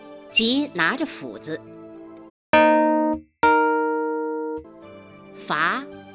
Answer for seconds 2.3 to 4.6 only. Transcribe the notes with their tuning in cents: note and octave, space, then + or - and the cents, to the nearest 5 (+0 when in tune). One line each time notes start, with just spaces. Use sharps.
A#3 +0 D#4 -10 C5 +0
D#4 +0 A#4 +0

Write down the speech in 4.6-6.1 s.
伐。